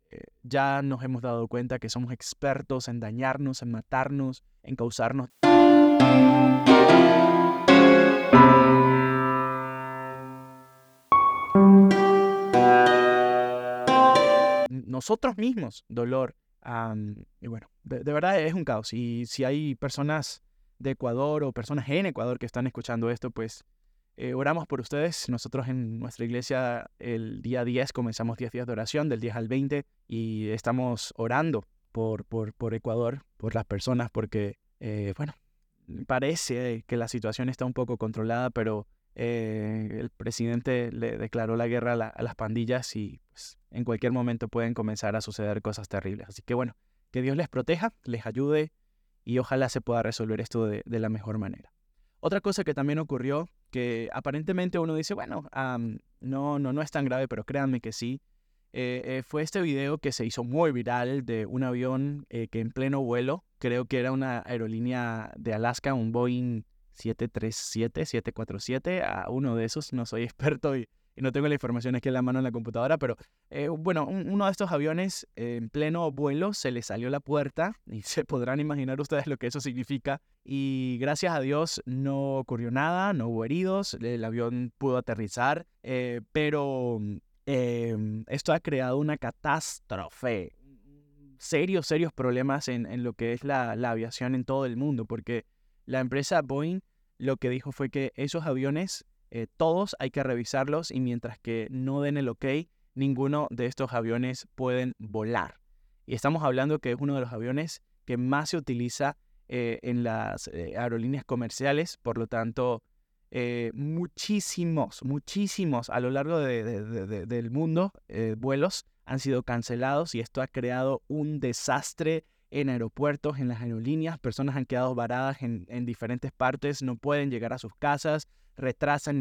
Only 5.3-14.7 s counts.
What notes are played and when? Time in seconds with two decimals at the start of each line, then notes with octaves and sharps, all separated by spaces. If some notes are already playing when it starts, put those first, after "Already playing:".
5.43 D4 F4
6.00 C3 C4 D4
6.66 C4 D#4 F#4 G4 A#4 D5
6.88 F3 E4 F4
7.68 F3 G#3 C#4 F#4 C5 C#5
8.33 C3 B5
11.12 C#6
11.55 G3
11.91 G4
12.53 B2
12.86 D#5
13.87 C4
14.15 D5